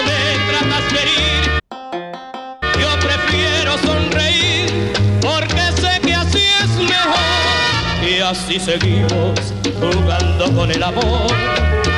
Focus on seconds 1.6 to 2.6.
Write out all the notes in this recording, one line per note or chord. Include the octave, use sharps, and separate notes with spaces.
C4
F3
C4
C4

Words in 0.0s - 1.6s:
me tratas de herir,